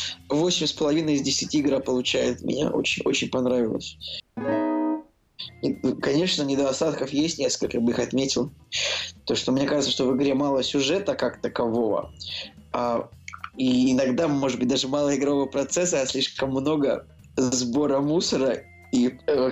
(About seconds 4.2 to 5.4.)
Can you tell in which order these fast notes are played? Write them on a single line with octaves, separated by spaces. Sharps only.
B3 G#4 C#5 D#4 E5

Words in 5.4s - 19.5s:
И, конечно, недостатков есть несколько, бы их отметил. То, что мне кажется, что в игре мало сюжета как такового. А и иногда, может быть, даже мало игрового процесса, а слишком много сбора мусора и э,